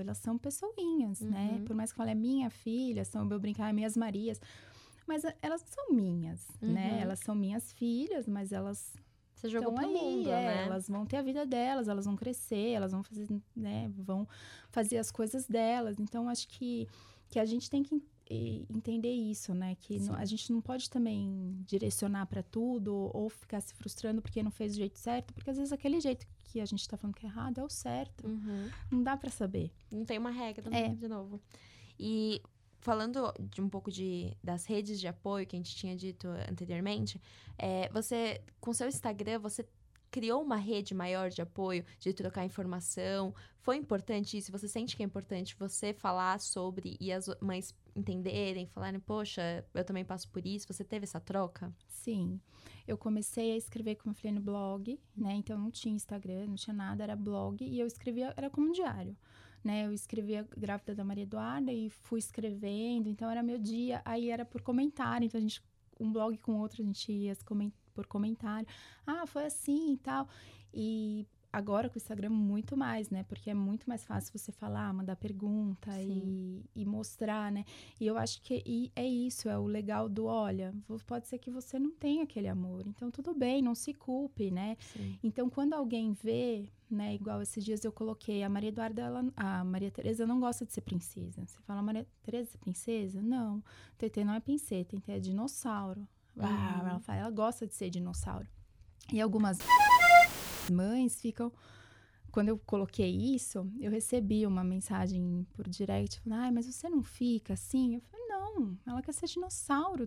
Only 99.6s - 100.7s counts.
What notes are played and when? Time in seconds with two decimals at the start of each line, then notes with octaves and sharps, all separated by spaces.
99.69 B5
99.79 G#5
99.89 B5
100.00 F5